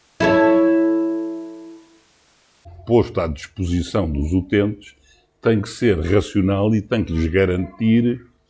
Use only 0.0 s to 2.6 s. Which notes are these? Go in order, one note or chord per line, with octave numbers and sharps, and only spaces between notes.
E4 A4 C#5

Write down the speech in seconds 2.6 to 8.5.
posto à disposição dos utentes tem que ser racional e tem que lhes garantir